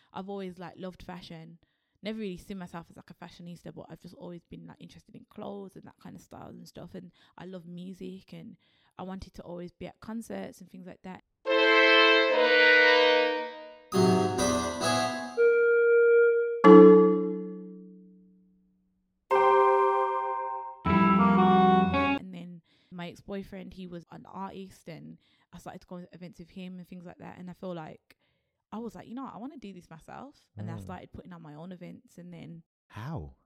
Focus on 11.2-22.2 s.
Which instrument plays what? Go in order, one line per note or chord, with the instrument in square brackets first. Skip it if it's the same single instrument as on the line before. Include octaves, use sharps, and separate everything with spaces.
[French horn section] E4 A4 C5
A#3 D#4 B4
[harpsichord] G#2 C3 F#3 D#6
E2 D4 B4 C5 D5 D6
E3 B3 E4 G#4 C5 C#5
[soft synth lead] A#4
[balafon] F#3 D4 E4 A4
[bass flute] G4 [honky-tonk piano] C5 G5 [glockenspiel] A#5
[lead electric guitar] F2 G3 [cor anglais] E4
[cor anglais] A#3
F#4
[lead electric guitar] C#4 [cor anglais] C#5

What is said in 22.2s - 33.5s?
And then my ex boyfriend, he was an artist, and I started to go to events with him and things like that. And I feel like I was like, you know, what, I want to do this myself. And then I Mm. started putting on my own events, and then How?